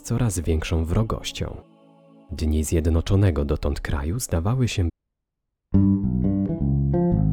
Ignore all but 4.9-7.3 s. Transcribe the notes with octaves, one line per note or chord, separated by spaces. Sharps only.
G2
B1
G2
E3
C#2
F3
G#1